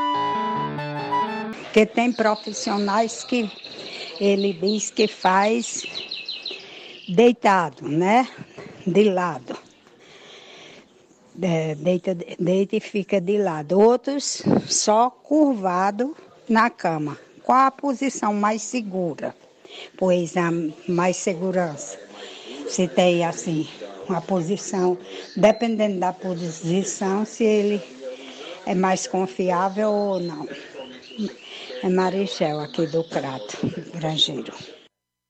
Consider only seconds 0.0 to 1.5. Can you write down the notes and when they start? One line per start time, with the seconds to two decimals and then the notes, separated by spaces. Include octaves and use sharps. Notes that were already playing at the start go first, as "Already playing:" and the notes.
Already playing: D4 B5
0.14 G#4
0.35 A3
0.56 D3
0.78 D4 A5
0.95 G#4 A5
1.11 B5
1.22 A3
1.27 A5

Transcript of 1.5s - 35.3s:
Porque tem profissionais que ele diz que faz deitado, né? De lado. É, deita, deita e fica de lado. Outros só curvado na cama. Qual a posição mais segura? Pois há mais segurança. Se tem assim, uma posição, dependendo da posição, se ele é mais confiável ou não. É Marichel aqui do Crato, Grangeiro.